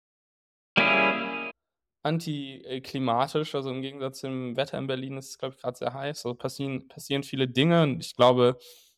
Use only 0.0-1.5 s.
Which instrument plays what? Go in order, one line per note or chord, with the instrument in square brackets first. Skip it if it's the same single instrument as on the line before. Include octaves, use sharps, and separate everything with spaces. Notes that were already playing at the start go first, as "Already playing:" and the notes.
[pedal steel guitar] G3 A#3 C#4 E4 G#4